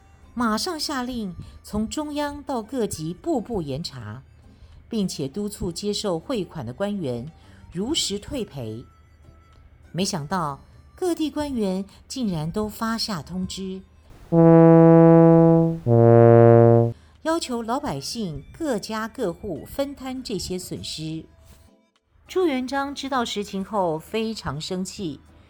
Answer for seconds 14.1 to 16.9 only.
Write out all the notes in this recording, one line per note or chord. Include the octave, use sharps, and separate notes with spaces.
E3
A#2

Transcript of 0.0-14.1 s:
马上下令从中央到各级步步严查。并且督促接受汇款的官员如实退赔。没想到各地官员竟然都发下通知，